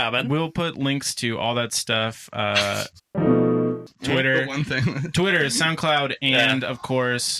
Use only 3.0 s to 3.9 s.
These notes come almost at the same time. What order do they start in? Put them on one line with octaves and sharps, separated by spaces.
G3 F3 D#4 A3 B2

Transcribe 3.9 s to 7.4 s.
Twitter, one thing. Twitter, SoundCloud, and of course